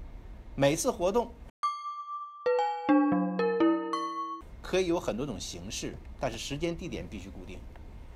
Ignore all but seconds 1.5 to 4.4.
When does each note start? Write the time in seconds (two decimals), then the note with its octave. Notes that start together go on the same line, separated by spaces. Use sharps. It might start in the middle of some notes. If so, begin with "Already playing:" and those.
1.63 D6
2.46 B4
2.59 G#5
2.89 D4
3.12 F#3
3.39 A#4
3.60 E4
3.93 C#6